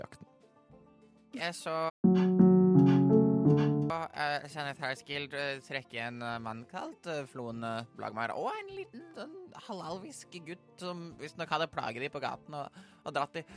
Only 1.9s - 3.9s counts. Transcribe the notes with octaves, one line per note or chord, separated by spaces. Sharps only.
F#3
F#3
C#3
A3
D3